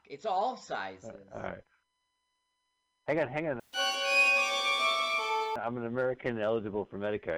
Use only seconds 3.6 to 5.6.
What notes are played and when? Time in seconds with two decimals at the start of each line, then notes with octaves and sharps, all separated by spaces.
3.75 C#5 G5 F#6
4.06 D#7
4.38 C#6 D6
4.78 E5
5.18 A4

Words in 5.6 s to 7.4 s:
I'm an American eligible for Medicare.